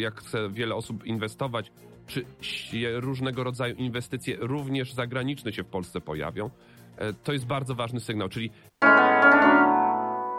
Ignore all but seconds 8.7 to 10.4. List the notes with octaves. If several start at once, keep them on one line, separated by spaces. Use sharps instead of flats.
A2 E3 G#3 C#4
B3
C#4
D4
D3 F#3 A3 C#4